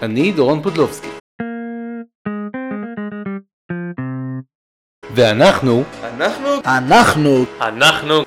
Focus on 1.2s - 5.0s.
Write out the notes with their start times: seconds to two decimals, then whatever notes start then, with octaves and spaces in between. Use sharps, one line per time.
1.40 A#3
2.26 G#3
2.54 C4
2.71 G#3
2.83 A#3
2.97 G#3
3.12 G#3
3.26 G3
3.70 F3
3.98 C3